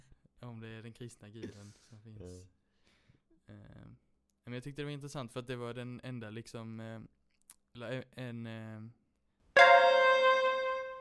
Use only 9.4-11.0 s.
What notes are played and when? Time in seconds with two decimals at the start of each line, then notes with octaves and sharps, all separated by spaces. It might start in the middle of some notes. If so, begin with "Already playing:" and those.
9.57 C5 C#5 F5 A#5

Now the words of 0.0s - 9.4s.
om det är den kristna guden som finns. Eh, men jag tyckte det var intressant för att det var den enda liksom, eh, eller en, eh,